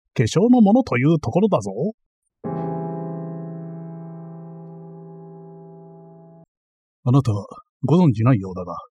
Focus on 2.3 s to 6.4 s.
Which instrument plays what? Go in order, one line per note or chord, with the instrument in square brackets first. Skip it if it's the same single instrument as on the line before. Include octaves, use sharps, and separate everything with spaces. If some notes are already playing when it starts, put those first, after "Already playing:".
[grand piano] C#3 E3 G3 C4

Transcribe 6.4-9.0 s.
あなたはご存じないようだが、